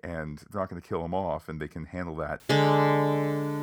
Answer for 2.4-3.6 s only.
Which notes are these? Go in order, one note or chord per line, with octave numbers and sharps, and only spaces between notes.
D3 G#3